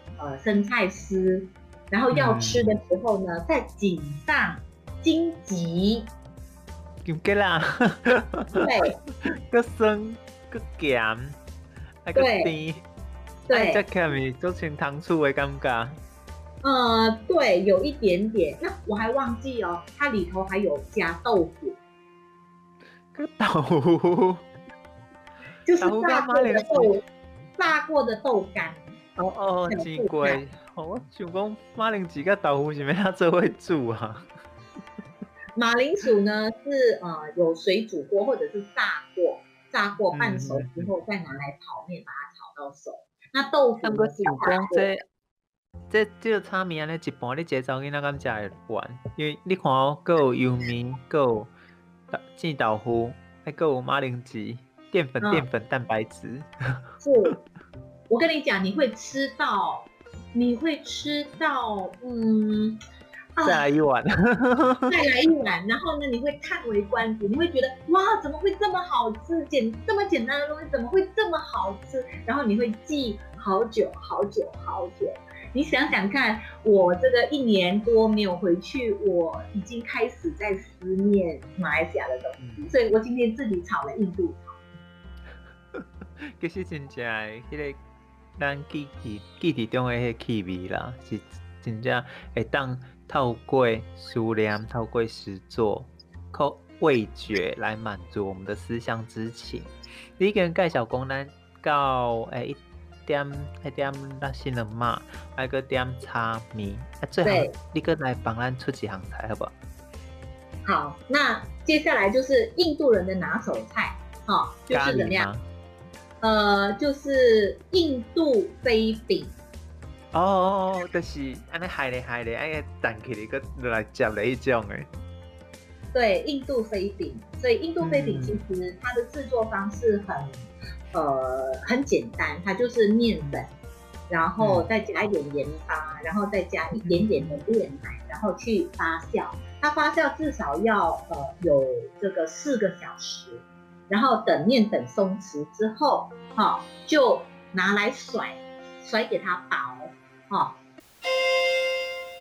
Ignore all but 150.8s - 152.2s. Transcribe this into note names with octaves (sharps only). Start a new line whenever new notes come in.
C5 F5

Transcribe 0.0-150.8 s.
呃生菜丝，然后要吃的时候呢，嗯、再挤上荆棘。金吉啦，对，个酸个咸，还个甜，对，再看咪做成糖醋的感觉。呃，对，有一点点。那我还忘记哦，它里头还有加豆腐。个豆腐。就是炸过的豆，炸过的豆干。哦哦，真贵。我想讲马铃薯跟豆腐是咩？它最会煮啊？马铃薯呢是呃有水煮过或者是炸过，炸过半熟之后再拿来炒面，把它炒到熟。那豆腐呢？是讲这这这个炒面呢，一般你节奏应该咁食会完，因为你看哦，够有油面，够有煎豆腐，还够有马铃薯。淀粉、淀粉、蛋白质。是，我跟你讲，你会吃到，你会吃到，嗯，再来一碗，再来一碗，然后呢，你会叹为观止，你会觉得哇，怎么会这么好吃？简这么简单的东西，怎么会这么好吃？然后你会记好久好久好久。你想想看，我这个一年多没有回去，我已经开始在思念马来西亚的东西，所以我今天自己炒了印度炒。其实真正诶，迄个咱记忆记忆中的迄个气味啦，是真正会当透过思念、透过食作、靠味觉来满足我们的思乡之情。你一个人介绍讲咱到诶一点一点那新人嘛，还个点炒面，啊，最后你个来帮咱出几行菜，好不好？好，那接下来就是印度人的拿手菜，好、哦，就是怎么样？呃，就是印度飞饼。哦哦哦，就是安尼海咧海咧，安尼弹起来个来夹的一种诶。对，印度飞饼，所以印度飞饼其实它的制作方式很，呃，很简单，它就是面粉，然后再加一点盐巴，然后再加一点点的炼奶，然后去发酵。它发酵至少要呃有这个四个小时，然后等面粉松弛之后，哈，就拿来甩，甩给它薄，哈。